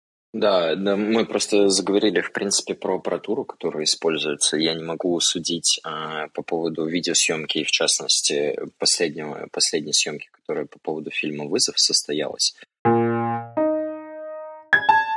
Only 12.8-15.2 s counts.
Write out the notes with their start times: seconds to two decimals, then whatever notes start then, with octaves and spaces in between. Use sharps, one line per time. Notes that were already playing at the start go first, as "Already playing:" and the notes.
12.85 A#2
13.57 D#4
14.73 G#6
14.89 A5